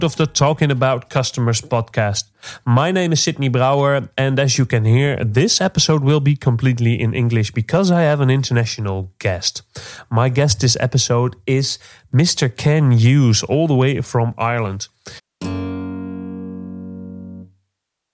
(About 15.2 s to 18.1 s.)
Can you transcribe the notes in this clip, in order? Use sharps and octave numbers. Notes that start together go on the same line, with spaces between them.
F#2 A#3